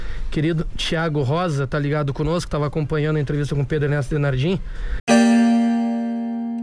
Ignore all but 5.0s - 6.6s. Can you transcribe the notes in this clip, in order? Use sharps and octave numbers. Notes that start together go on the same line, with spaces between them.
A#3 G4 D5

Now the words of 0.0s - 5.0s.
querido Tiago Rosa, tá ligado conosco, tava acompanhando a entrevista com o Pedro Ernesto Denardim.